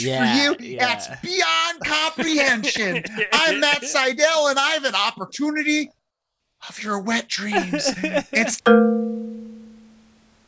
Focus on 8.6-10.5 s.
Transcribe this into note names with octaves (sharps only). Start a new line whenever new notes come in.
A3 A#4 B4 D6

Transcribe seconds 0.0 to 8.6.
Yeah, for you. yeah. That's beyond comprehension. I'm Matt Sydal, and I have an opportunity of your wet dreams. it's